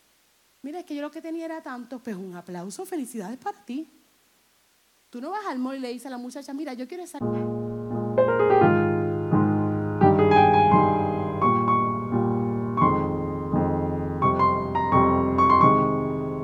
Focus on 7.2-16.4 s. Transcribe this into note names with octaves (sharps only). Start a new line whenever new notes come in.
A#2 G#3
A#2 G#3
C5
A#4
G#4
G4
G#2 D#3 G#3 F4
G#2 D#3 G#3
G2 D#3 G3 G4
G#4
G#5
G5
G#5
G2 D#3 G3 C6
A#2 G3 C#6
C#6
A#2 G3
C#6
F2 D#3 G#3 C6
F2 D#3 G#3
F2 C3 G3 C#6
C6
A#5
F2 C3 G3 C#6
C#6
C6
C3 D#3 G#3 C#6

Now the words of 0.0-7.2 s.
Mira, es que yo lo que tenía era tanto, pues un aplauso, felicidades para ti. Tú no vas al mall y le dices a la muchacha, mira, yo quiero esa